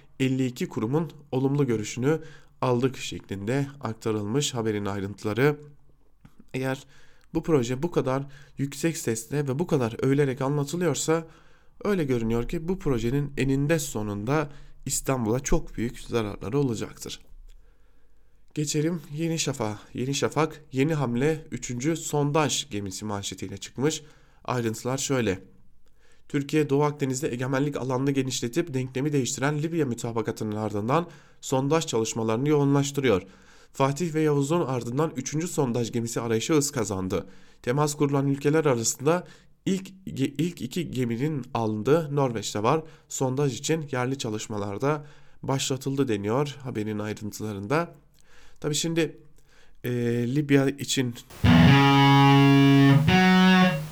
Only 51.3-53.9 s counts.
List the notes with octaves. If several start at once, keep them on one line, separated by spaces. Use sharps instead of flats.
B1 E2
C#3
F#3